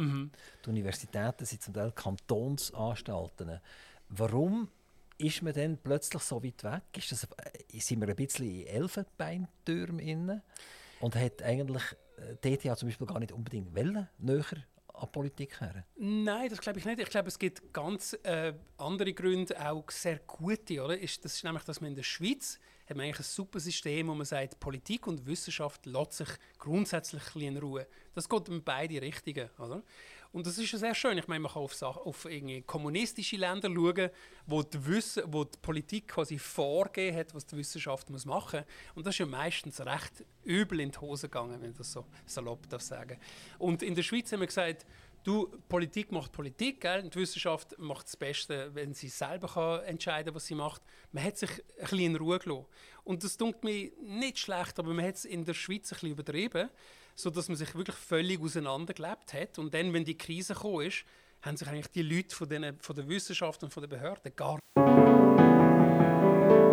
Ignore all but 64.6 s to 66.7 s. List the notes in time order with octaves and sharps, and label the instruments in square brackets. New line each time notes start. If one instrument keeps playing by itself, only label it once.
[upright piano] C#3 C#4
B3
C#3 A3
B3
G3
E3 B3
E3
E3
E3
G3
G3
A3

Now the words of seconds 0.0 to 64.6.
Mhm. Die Universitäten sind zum Teil Kantonsanstalten. Warum ist man dann plötzlich so weit weg? Ist das, äh, sind wir ein bisschen in Elfenbeintürmen inne und hat eigentlich DTA äh, zum Beispiel gar nicht unbedingt wollen, näher an Politik her? Nein, das glaube ich nicht. Ich glaube, es gibt ganz äh, andere Gründe, auch sehr gute. Oder? Ist, das ist nämlich, dass man in der Schweiz hat man eigentlich ein super System, wo man sagt, Politik und Wissenschaft lässt sich grundsätzlich in Ruhe. Das geht in beide Richtungen. Oder? Und das ist sehr schön. Ich meine, man kann auf, auf irgendwie kommunistische Länder schauen, wo die, Wissen, wo die Politik quasi vorgegeben hat, was die Wissenschaft muss machen muss. Und das ist ja meistens recht übel in die Hose gegangen, wenn ich das so salopp darf sagen. Und in der Schweiz haben wir gesagt, Du, Politik macht Politik, gell? Die Wissenschaft macht das Beste, wenn sie selber kann entscheiden was sie macht. Man hat sich ein bisschen in Ruhe gelassen. Und das tut mir nicht schlecht, aber man hat es in der Schweiz ein bisschen übertrieben, sodass man sich wirklich völlig auseinandergelebt hat. Und dann, wenn die Krise gekommen ist, haben sich eigentlich die Leute von, den, von der Wissenschaft und von den Behörden gar